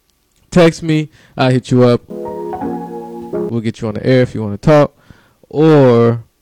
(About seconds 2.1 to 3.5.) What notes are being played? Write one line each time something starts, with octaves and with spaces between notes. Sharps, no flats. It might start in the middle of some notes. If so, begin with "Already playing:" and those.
Already playing: F3 G#3 B3
A#5
F#5
F3 A#3 C#4 G#5
F3 G#3